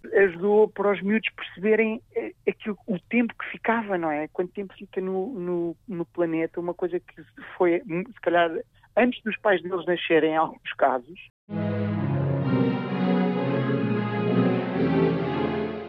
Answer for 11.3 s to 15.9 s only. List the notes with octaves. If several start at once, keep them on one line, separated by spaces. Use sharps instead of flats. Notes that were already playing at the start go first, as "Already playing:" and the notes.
G#2 E3 G#3
F#2 C#3 F3
B2 G3 C4 A#4
C#3 F#3 B3 G#4
C3 F3 A3 C#4 G#4
A#2 F3 G#3 G#4
B2 F#3 A3 C4
F2 C3 E3 A3 C#4 G4
F2 D3 F3 A3 G#4